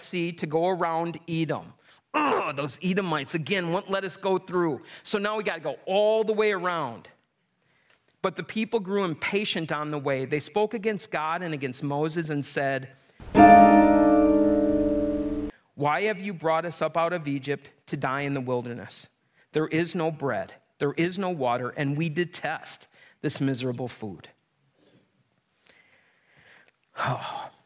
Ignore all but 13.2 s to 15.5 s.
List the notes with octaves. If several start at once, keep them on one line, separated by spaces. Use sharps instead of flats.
G#3 D4 D#4 A4 D5 F5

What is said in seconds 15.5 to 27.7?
Why have you brought us up out of Egypt to die in the wilderness? There is no bread, there is no water, and we detest this miserable food. Oh,